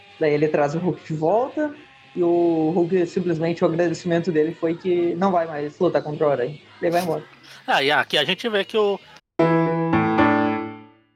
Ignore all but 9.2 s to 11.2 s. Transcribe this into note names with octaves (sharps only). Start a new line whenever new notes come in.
E3 E4
E3
A2
A2 D4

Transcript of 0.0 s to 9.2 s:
daí ele traz o Hulk de volta e o Hulk simplesmente o agradecimento dele foi que não vai mais lutar contra o Aranha. Ele vai embora. Ah, e aqui a gente vê que o,